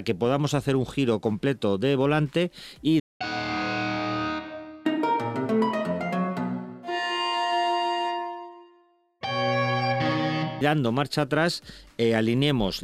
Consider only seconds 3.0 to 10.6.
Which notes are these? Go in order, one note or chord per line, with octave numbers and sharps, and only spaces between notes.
D#4 F#5
D#4
A#4
A#2
C3
A3
B5
D#5
F2
F5
F#3
B2
F4 A#5
B2 C#5 G5
D#3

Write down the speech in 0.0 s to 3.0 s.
que podamos hacer un giro completo de volante y